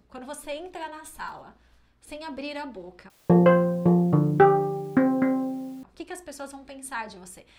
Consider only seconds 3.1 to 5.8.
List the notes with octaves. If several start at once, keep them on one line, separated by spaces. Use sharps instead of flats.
F3
C5
F3
D3
G4
C4
C4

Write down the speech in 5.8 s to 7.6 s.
O que, que as pessoas vão pensar de você?